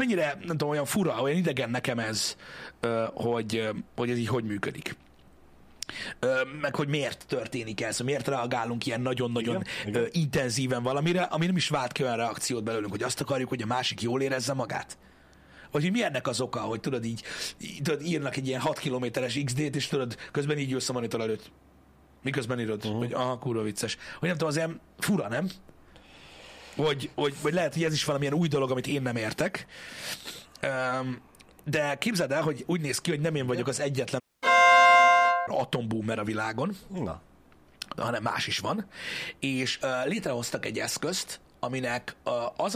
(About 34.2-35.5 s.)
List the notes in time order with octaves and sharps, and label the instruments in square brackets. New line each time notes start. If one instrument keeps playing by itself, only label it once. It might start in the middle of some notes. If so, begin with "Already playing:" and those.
[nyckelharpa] C5 F5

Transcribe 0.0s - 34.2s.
mennyire, nem tudom, olyan fura, olyan idegen nekem ez, hogy, hogy ez így hogy működik. Meg hogy miért történik ez, miért reagálunk ilyen nagyon-nagyon Igen, intenzíven valamire, ami nem is vált ki olyan reakciót belőlünk, hogy azt akarjuk, hogy a másik jól érezze magát. Vagy hogy mi ennek az oka, hogy tudod így, tudod, írnak egy ilyen 6 kilométeres XD-t, és tudod, közben így ülsz a monitor előtt. Miközben írod, uh-huh. hogy aha, kurva vicces. Hogy nem tudom, az ilyen fura, nem? Hogy, hogy, vagy lehet, hogy ez is valamilyen új dolog, amit én nem értek. Um, de képzeld el, hogy úgy néz ki, hogy nem én vagyok az egyetlen